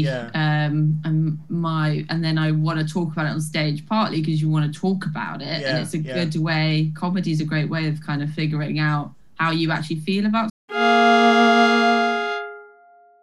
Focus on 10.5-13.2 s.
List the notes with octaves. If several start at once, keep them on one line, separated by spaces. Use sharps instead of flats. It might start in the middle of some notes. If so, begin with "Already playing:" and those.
A#3 G#4 F5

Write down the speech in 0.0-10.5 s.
Yeah. Um, and my and then I want to talk about it on stage, partly because you want to talk about it, Yeah, and it's a yeah. good way. Comedy is a great way of kind of figuring out how you actually feel about